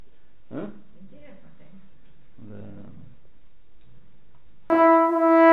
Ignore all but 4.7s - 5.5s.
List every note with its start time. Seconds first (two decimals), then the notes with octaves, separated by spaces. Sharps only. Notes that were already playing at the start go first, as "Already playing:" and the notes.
Already playing: E4
5.10 E4